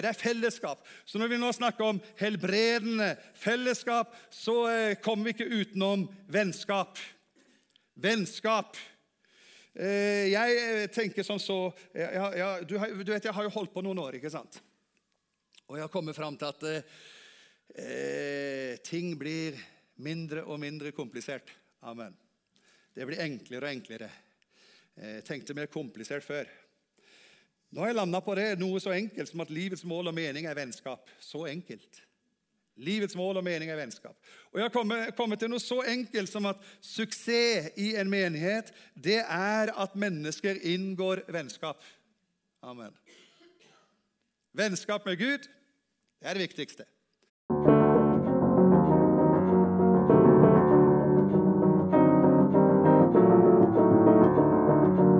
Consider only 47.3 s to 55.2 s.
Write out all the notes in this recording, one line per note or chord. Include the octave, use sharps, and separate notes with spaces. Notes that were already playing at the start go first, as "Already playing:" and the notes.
D2
D3 A3
D2
D3 A3
F#1
F#2 F#3 C4
F#1
F#2 F#3 C4
D#2
D#3 F#3 C4 D#4
D#2
D#3 F#3 C4 D#4
F#2
F#3 A#3
F#2
F#3 A#3
D2
C3 D#3 F#3 A3
D2
C3 D#3 F#3 A3
D2
D3 F#3
D2
D3 F#3
G2
D#3 F#3
G2
D#3 F#3
F#2
D3 F#3 C4 D#4
F#2
D3 F#3 C4 D#4
G2
D#3 G3 C4 D#4
G2
D#3 G3 C4 D#4
A#1
A#2 F#3 A3
A#1
A#2 F#3 A3
A2
F#3 A3 D#4
A2
F#3 A3 D#4
D2
D3 A3 D#4
D2
D3 A3 D#4
F#2
D3 F#3 A#3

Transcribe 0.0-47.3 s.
Det er fellesskap. Så når vi nå snakker om helbredende fellesskap, så eh, kommer vi ikke utenom vennskap. Vennskap. Eh, jeg eh, tenker som så ja, ja, du, du vet, Jeg har jo holdt på noen år, ikke sant? Og jeg har kommet fram til at eh, ting blir mindre og mindre komplisert. Amen. Det blir enklere og enklere. Jeg tenkte mer komplisert før. Nå har jeg landa på det, noe så enkelt som at livets mål og mening er vennskap. Så enkelt. Livets mål og mening er vennskap. Og Jeg har kommet, kommet til noe så enkelt som at suksess i en menighet, det er at mennesker inngår vennskap. Amen. Vennskap med Gud det er det viktigste.